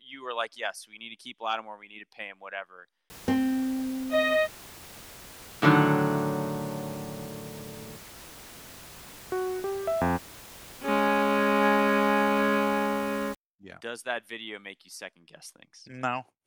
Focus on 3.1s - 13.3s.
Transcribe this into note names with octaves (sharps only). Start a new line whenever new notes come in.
C4
D#5
A2 D3 D#3 F#3
F#4
G4
E5
F2
G#3 C#4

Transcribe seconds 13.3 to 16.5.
Yeah. Does that video make you second guess things? no,